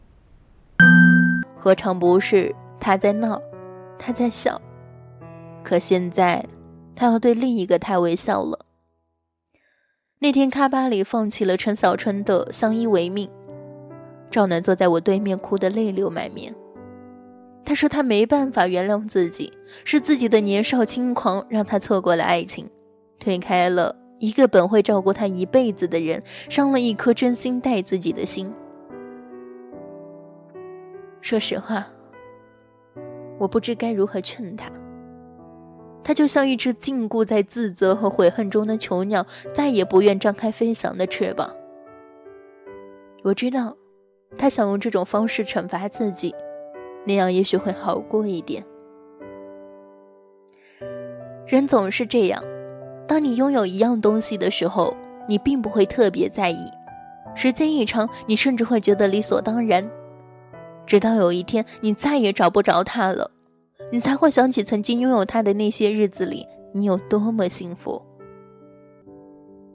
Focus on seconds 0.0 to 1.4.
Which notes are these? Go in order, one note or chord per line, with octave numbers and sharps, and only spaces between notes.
F3 B3 G6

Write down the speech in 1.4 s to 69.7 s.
何尝不是他在闹，他在笑？可现在，他要对另一个他微笑了。那天，咖巴里放弃了陈小春的相依为命，赵楠坐在我对面，哭得泪流满面。他说他没办法原谅自己，是自己的年少轻狂让他错过了爱情，推开了一个本会照顾他一辈子的人，伤了一颗真心待自己的心。说实话，我不知该如何劝他。他就像一只禁锢在自责和悔恨中的囚鸟，再也不愿张开飞翔的翅膀。我知道，他想用这种方式惩罚自己，那样也许会好过一点。人总是这样，当你拥有一样东西的时候，你并不会特别在意，时间一长，你甚至会觉得理所当然，直到有一天你再也找不着它了。你才会想起曾经拥有他的那些日子里，你有多么幸福。